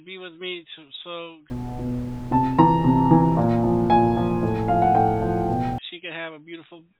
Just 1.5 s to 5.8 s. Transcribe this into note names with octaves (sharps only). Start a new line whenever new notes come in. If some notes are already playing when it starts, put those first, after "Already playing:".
Already playing: B2
B2
C3 A5
E3 A#5
C3
E3
A#2
F3
A#2 G#5
F3
A2
F3 F5
F#5
A2 G5
F3
B2